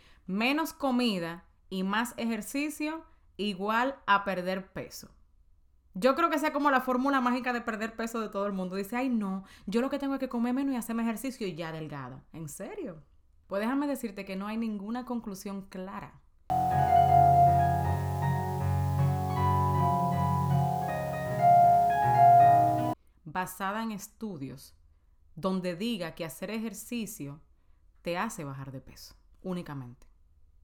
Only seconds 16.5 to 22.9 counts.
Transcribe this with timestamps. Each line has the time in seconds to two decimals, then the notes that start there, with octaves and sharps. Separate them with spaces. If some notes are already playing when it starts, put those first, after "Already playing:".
Already playing: F1 F#5
16.70 F2 C#3 G#3 G#5
16.78 F#5
16.88 F5
16.95 F#5
17.08 F1 F5
17.33 F5
17.46 F2 C#3 G#3
17.59 G#5
17.84 F#2 A#5
18.22 C#3 F#3 A#5
18.60 F#2
18.98 C#3 F#3 C#6
19.30 C#6
19.36 F#2 B5
19.74 C#3 F3 B5
20.12 F#2 B5
20.49 C#3 F3 F#5
20.82 C#5
20.88 C#2 D#5
21.13 D#5
21.26 B2 G#3
21.39 F5
21.63 C#2
21.90 G#5
22.02 B2 G#3
22.14 F5
22.40 G#1 D#5
22.78 B3 B4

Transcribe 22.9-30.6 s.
basada en estudios donde diga que hacer ejercicio te hace bajar de peso, únicamente.